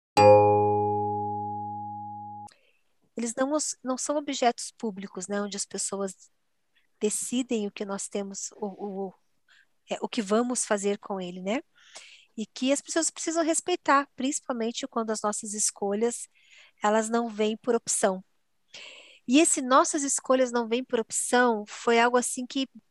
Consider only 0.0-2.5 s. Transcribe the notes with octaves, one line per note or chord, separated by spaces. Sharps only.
G#2 G#5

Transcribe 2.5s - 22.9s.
eles não, não são objetos públicos, né, onde as pessoas decidem o que nós temos, o, o, é, o que vamos fazer com ele, né? E que as pessoas precisam respeitar, principalmente quando as nossas escolhas elas não vêm por opção. E esse nossas escolhas não vêm por opção foi algo assim que,